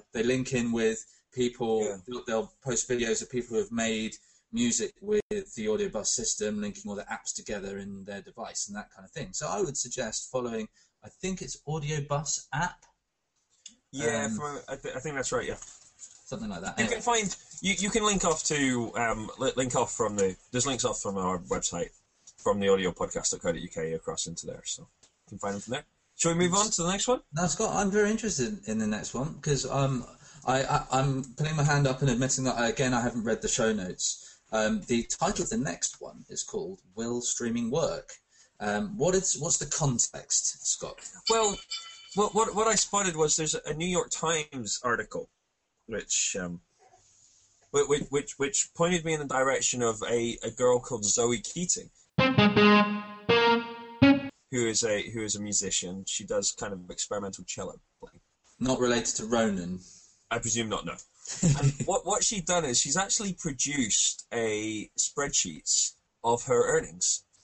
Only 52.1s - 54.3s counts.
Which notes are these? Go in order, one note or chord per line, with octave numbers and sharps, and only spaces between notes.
C4
G#3
G#3
A#3
C#4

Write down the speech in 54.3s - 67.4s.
who is a who is a musician. She does kind of experimental cello playing. Not related to Ronan. I presume not. No. and what what she'd done is she's actually produced a spreadsheets of her earnings